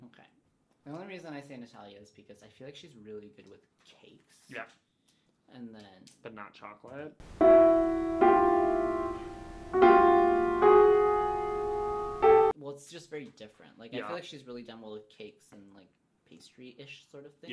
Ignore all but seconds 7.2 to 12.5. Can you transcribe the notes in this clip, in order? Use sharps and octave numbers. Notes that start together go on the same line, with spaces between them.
E4 F#4
F4 G4
F#4
F4 G4
F#4 G#4
G4 A4